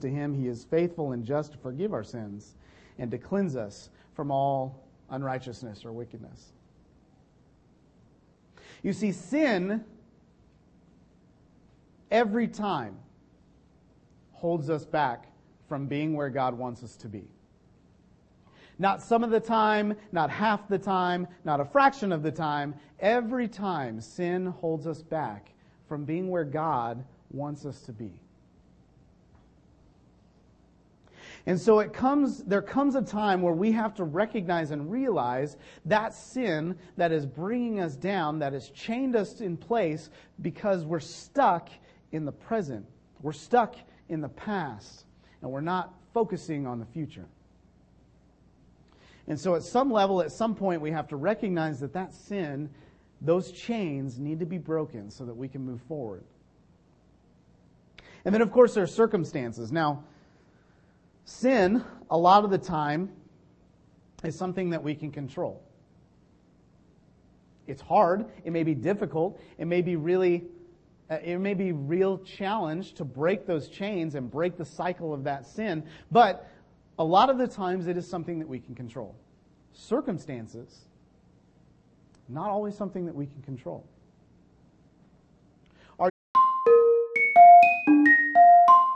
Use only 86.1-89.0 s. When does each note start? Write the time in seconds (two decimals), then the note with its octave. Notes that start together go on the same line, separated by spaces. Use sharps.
86.35 C6
86.66 A#4
87.16 C#7
87.36 F5
87.63 D#7
87.87 D4
88.06 A#6
88.35 F5
88.68 C6